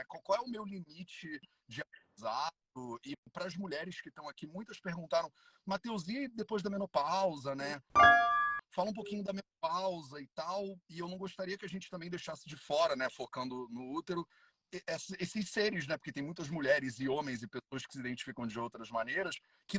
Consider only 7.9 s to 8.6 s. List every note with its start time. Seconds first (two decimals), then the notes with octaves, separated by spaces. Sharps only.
7.96 D6
7.99 F5
8.03 G#6